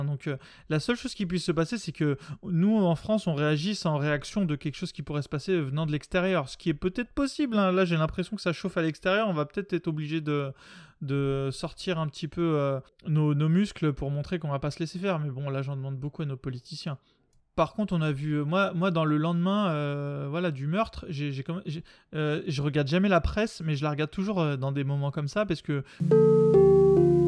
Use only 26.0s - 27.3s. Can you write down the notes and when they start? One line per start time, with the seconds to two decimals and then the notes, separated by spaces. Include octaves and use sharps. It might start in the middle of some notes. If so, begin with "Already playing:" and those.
Already playing: D3 F3
26.11 A#3 A4
26.54 D2 G4
26.97 D3 F4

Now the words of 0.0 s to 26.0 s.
donc euh, la seule chose qui puisse se passer c'est que nous en France on réagisse en réaction de quelque chose qui pourrait se passer venant de l'extérieur ce qui est peut-être possible hein. là j'ai l'impression que ça chauffe à l'extérieur on va peut-être être obligé de de sortir un petit peu euh, nos, nos muscles pour montrer qu'on va pas se laisser faire mais bon là j'en demande beaucoup à nos politiciens par contre, on a vu euh, moi, moi dans le lendemain, euh, voilà, du meurtre, j'ai, j'ai, euh, je regarde jamais la presse, mais je la regarde toujours dans des moments comme ça parce que